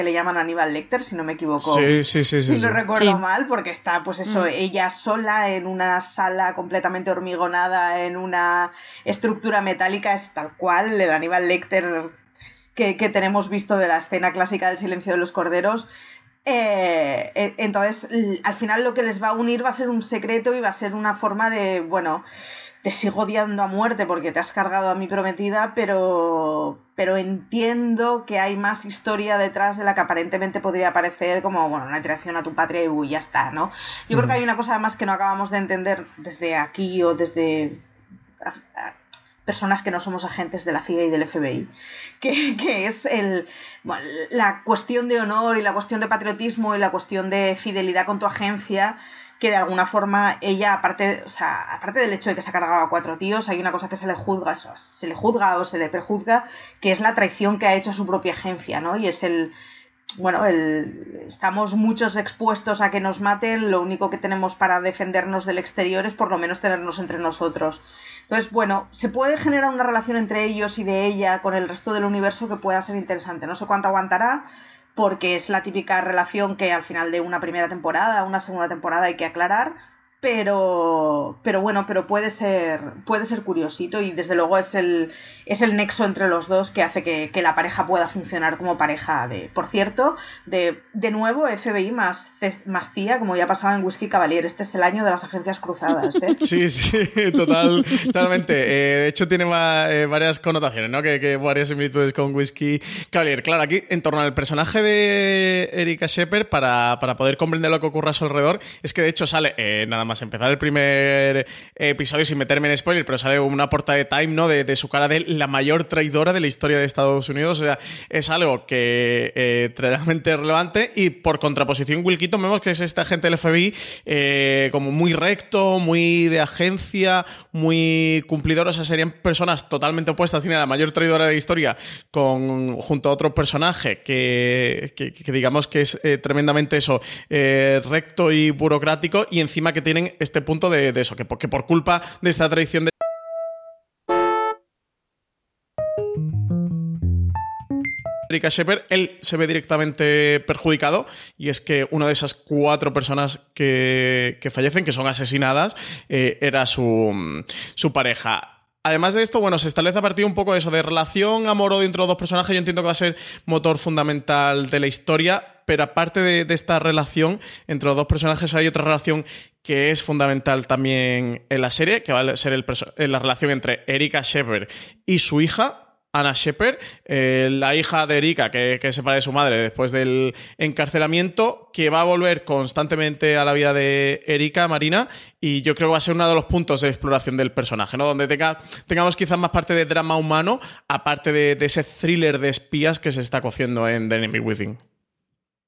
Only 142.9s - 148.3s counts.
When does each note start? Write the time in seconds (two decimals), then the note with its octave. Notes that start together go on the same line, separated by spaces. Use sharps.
143.01 E5
144.09 F4 A4 C#5
145.78 D#5
145.98 G#4
146.17 D#3
146.33 G#2
146.50 F3
146.71 E3
147.02 F2
147.35 A5
147.71 C#4
147.85 C7
148.06 E5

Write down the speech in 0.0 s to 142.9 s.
le llaman Aníbal Lecter, si no me equivoco. Sí, sí, sí. Si no recuerdo mal, porque está, pues eso, mm. ella sola en una sala completamente hormigonada, en una estructura metálica, es tal cual el Aníbal Lecter que, que tenemos visto de la escena clásica del silencio de los corderos. Eh, eh, entonces, al final lo que les va a unir va a ser un secreto y va a ser una forma de, bueno, te sigo odiando a muerte porque te has cargado a mi prometida, pero, pero entiendo que hay más historia detrás de la que aparentemente podría parecer como, bueno, una traición a tu patria y ya está, ¿no? Yo creo que hay una cosa más que no acabamos de entender desde aquí o desde personas que no somos agentes de la CIA y del FBI, que, que es el, la cuestión de honor y la cuestión de patriotismo y la cuestión de fidelidad con tu agencia que de alguna forma ella, aparte, o sea, aparte del hecho de que se ha cargado a cuatro tíos, hay una cosa que se le juzga, se le juzga o se le prejuzga, que es la traición que ha hecho su propia agencia, ¿no? Y es el, bueno, el, estamos muchos expuestos a que nos maten, lo único que tenemos para defendernos del exterior es por lo menos tenernos entre nosotros. Entonces, bueno, se puede generar una relación entre ellos y de ella con el resto del universo que pueda ser interesante. No sé cuánto aguantará, porque es la típica relación que al final de una primera temporada, una segunda temporada hay que aclarar, pero pero bueno pero puede ser puede ser curiosito y desde luego es el es el nexo entre los dos que hace que, la pareja pueda funcionar como pareja de por cierto de, de nuevo FBI más más tía como ya pasaba en Whisky Cavalier. Este es el año de las agencias cruzadas ¿eh? sí sí total totalmente. Eh, de hecho tiene eh, varias connotaciones no que, que, varias similitudes con Whisky Cavalier. Claro aquí en torno al personaje de Erika Shepard para, para poder comprender lo que ocurre a su alrededor es que de hecho sale nada más empezar el primer episodio sin meterme en spoiler, pero sale una portada de Time, ¿no? De, su cara de la mayor traidora de la historia de Estados Unidos. O sea, es algo que eh, realmente relevante. Y por contraposición, Will vemos que es este agente del FBI eh, como muy recto, muy de agencia, muy cumplidor. O sea, serían personas totalmente opuestas. Tiene la mayor traidora de la historia con, junto a otro personaje que, digamos que es eh, tremendamente eso, recto y burocrático. Y encima que tienen este punto de, eso, que, por culpa de esta traición de